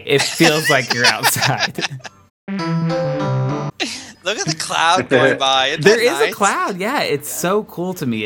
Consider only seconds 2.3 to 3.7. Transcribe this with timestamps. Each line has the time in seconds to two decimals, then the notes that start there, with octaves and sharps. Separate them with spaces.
2.48 G3
2.59 E3 E4
2.82 E3
2.90 C4
3.04 D3
3.20 G3
3.27 C3
3.49 A2 D3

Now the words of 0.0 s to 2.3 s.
It feels like you're outside.